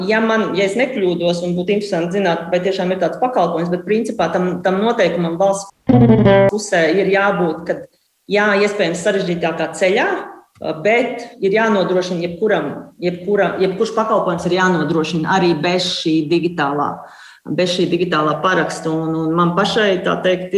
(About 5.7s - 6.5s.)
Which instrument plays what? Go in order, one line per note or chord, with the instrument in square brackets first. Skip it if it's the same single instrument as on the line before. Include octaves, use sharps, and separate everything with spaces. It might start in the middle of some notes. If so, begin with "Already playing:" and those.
[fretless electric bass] C4
B2 B3
A#3
A3
G#3
G3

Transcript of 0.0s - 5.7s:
ja, man, ja es nekļūdos, un būtu interesanti zināt, vai tiešām ir tāds pakalpojums, bet principā tam, tam noteikumam valsts